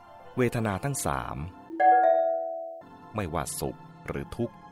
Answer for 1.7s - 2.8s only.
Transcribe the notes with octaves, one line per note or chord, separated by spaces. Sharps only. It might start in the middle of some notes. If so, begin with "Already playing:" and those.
Already playing: E4
D5 F#5
B4
E5